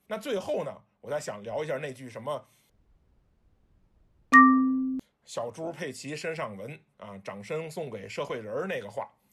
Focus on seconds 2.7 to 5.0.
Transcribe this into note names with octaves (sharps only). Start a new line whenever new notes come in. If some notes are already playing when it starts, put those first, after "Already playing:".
C4 D6 A#6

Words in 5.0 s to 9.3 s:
“小猪佩奇身上纹啊，掌声送给社会人”那个话